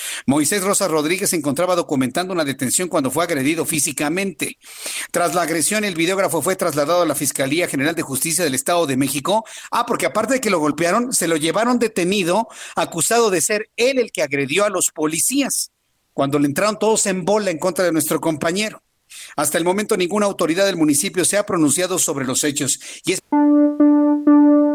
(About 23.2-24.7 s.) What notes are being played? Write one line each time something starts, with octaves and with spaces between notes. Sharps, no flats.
D4
D4
D4